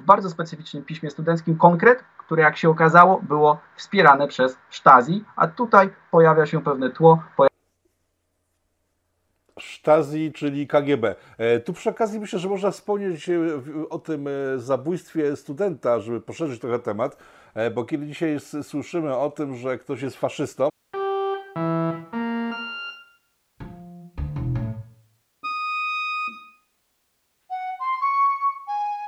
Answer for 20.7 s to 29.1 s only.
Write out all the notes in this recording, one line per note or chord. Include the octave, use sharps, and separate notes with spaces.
G4
E3
A#3
F6
F3
D2
E1
A2
D#6
F#5
C6
C#6
G#5